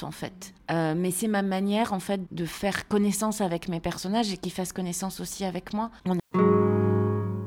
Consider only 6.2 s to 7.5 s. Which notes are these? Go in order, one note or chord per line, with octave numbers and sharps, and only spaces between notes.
G#2 C#3 F#3 G#3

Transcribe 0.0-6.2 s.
en fait. mais c'est ma manière, en fait, de faire connaissance avec mes personnages et qu'ils fassent connaissance aussi avec moi. On